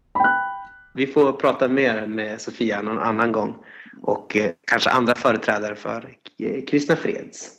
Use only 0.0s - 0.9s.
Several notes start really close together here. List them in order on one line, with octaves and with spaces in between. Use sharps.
B5 G5 F#6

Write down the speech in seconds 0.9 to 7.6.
Vi får prata mer med Sofia någon annan gång och eh, kanske andra företrädare för eh, Kristna Freds.